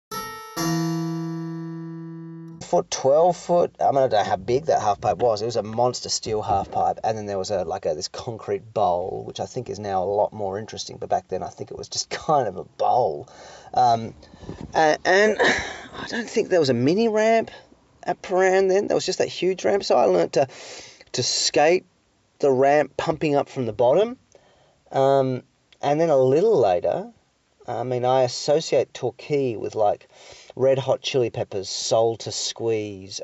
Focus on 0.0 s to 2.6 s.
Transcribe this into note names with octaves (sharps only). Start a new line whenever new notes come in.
A4 A#4
E3 A#4 F5 A5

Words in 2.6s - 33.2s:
foot, 12 foot? I mean, I don't know how big that half pipe was. It was a monster steel half pipe. And then there was a like a, this concrete bowl, which I think is now a lot more interesting. But back then, I think it was just kind of a bowl. Um, and, and I don't think there was a mini ramp at Prahran then. There was just that huge ramp. So I learnt to to skate the ramp pumping up from the bottom. Um, and then a little later, I mean, I associate Torquay with like Red Hot Chili Peppers, Soul to Squeeze,